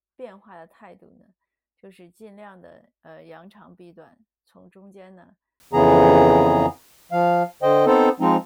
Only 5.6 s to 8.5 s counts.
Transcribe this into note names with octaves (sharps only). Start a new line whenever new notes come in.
F2 C#3 E3 B3 G#4 A#5
F3 F5
D3 C5 D#5 G5
B3 C4 D#4 A4 C5
F3 G#3 C4 D#4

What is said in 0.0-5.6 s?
变化的态度呢，就是尽量的呃扬长避短，从中间呢